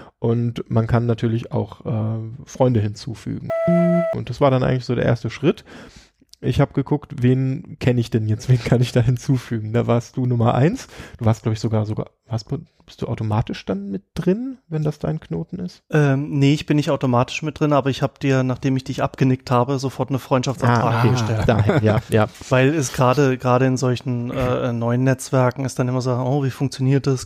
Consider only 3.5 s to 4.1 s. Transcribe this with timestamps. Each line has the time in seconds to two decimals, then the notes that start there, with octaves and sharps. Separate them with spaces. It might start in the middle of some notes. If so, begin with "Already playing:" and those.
Already playing: E5
3.67 F3